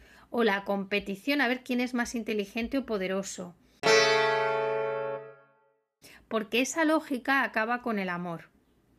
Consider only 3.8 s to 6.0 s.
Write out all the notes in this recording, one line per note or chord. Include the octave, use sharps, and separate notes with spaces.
C#3 A3